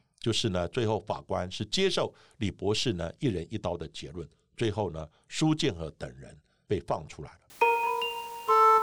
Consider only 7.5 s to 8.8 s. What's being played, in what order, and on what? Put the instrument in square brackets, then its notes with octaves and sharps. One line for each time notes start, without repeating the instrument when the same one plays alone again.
[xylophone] A#4 A#5 D#7
A#5 B5
F7
[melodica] A4 [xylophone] C6